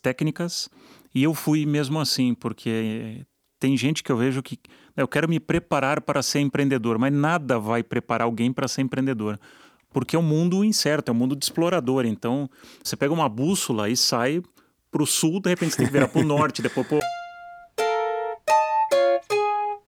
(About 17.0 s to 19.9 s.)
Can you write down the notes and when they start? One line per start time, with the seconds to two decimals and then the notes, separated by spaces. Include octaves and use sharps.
17.01 F5
17.78 A4 A#4 F5
18.48 D#5 A5
18.91 F4 C#5 F5
19.30 G#4 G#5